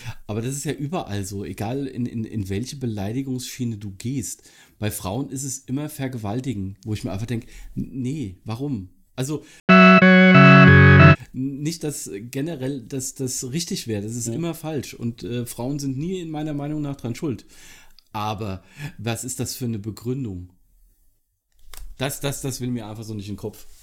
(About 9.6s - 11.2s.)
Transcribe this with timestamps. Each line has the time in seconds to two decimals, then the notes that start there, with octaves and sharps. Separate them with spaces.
9.69 F#3 E5
10.02 F#3 C#5
10.34 C#3 E5
10.67 F#2 G#4
10.99 D#3 E5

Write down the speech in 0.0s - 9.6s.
aber das ist ja überall so, egal in, in, in welche Beleidigungsschiene du gehst. Bei Frauen ist es immer Vergewaltigen, wo ich mir einfach denke, nee, warum? Also